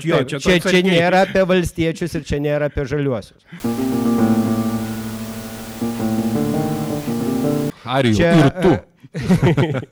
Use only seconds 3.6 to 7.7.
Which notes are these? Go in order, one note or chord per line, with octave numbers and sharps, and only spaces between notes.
A#2
C3
A#2
A#2
A2
A2
A#2
A2
A#2
D3
D#3
D3
A#2
A#2
C3
D3